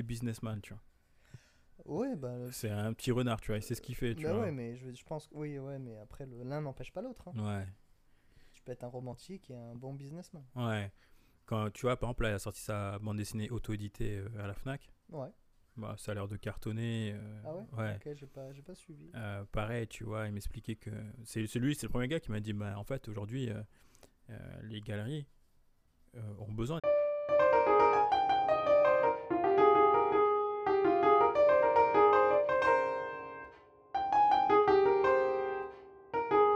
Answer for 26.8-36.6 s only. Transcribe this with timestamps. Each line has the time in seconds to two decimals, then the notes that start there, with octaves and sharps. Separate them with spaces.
26.84 D5
27.29 D5
27.39 C5
27.53 A#4
27.66 G#4
27.80 A#4
27.93 G#5
28.12 G5
28.29 G5
28.48 D#5
28.66 D5
28.85 C5
29.03 A#4
29.30 F4
29.44 G4
29.58 G#4
29.75 G#4
29.94 A#4
30.12 G#4
30.66 G4
30.84 F4
31.03 G#4
31.21 A#4
31.35 D5
31.49 C5
31.63 A#4
31.76 A#4
31.94 G#4
32.13 C5
32.31 D5
32.49 C5
32.62 C5
32.67 A#4
33.95 G5
34.12 G#5
34.31 G5
34.50 G#4
34.68 G4
34.85 A#4
35.04 C5
36.14 A#4
36.31 G#4